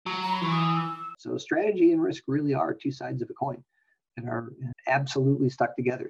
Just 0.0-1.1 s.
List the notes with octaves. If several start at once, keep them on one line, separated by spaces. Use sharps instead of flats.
F#3
A#5
B5
E3 C#6
D#6
E6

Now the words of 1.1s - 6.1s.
So strategy and risk really are two sides of a coin and are absolutely stuck together.